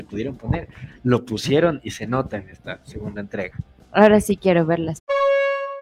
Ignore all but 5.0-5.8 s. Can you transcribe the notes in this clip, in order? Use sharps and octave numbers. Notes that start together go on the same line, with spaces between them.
C#5